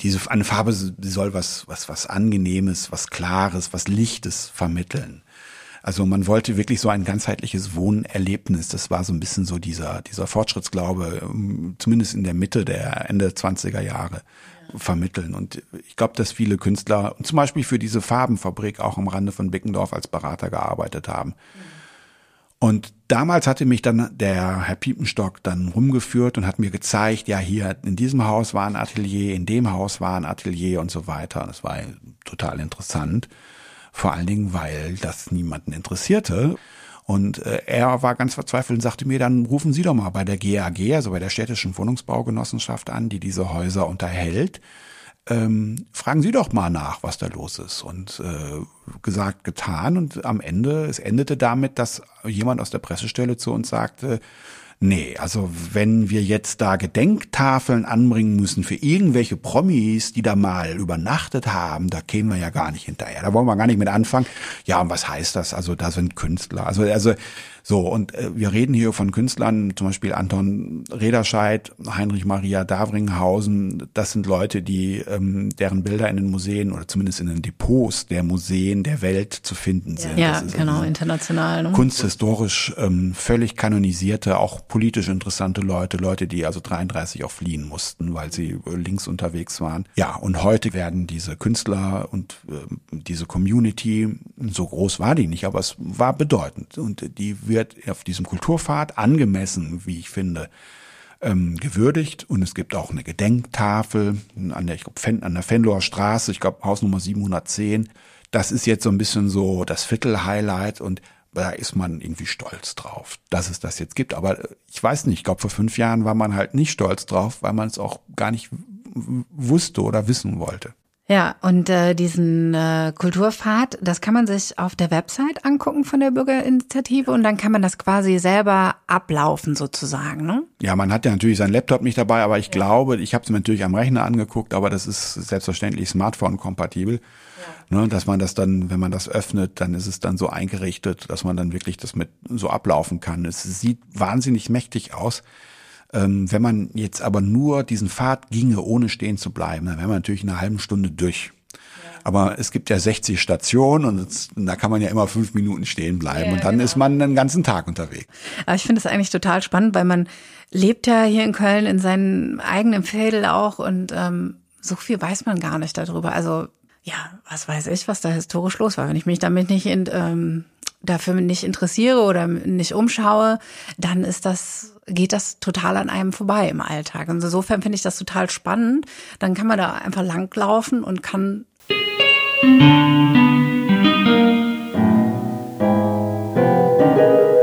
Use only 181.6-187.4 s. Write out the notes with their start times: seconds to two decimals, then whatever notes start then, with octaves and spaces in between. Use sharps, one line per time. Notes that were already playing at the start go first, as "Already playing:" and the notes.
181.70 G#4
182.00 C#5
182.43 C4
182.60 D3
183.15 B3
183.69 G3
183.84 D#4
184.06 A#3
184.74 F#2 A2
184.94 B2
185.60 G#2 E4 G5
186.35 C3 F3 B3 G5
186.79 D3 D#3 C#4 D#4
186.96 G#4 A#4 B4 C#5 D#5